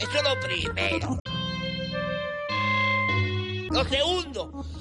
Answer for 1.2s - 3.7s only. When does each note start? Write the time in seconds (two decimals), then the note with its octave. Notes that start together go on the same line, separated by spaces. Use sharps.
1.26 B1 E2 B2 C5
1.94 D5
2.49 G#2 C5 C#5 C6
3.09 G2 F#4